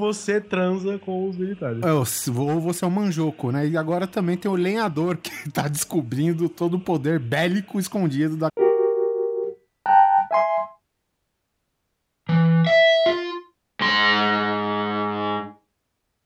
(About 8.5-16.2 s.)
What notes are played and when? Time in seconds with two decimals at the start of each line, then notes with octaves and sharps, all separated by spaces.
8.57 F#4 G4 A#4
9.86 G5 A5 A#5 F#6
10.31 E5 G#5 C6
12.29 E3
12.67 E5
13.06 F4
13.81 G#2 C6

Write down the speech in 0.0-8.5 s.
você transa com os militares. É, ou ou você é um manjoco, né? E agora também tem o lenhador que tá descobrindo todo o poder bélico escondido da